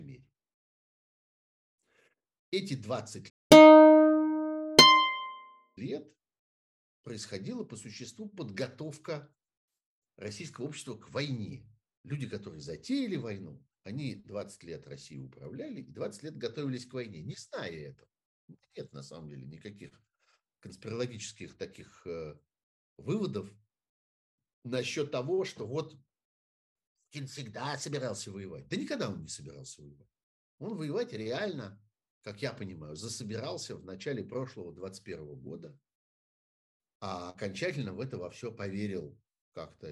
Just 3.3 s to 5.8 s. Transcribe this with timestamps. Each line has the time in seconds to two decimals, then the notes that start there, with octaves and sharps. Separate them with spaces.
3.52 D#4
4.79 C6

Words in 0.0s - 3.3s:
мере. Эти 20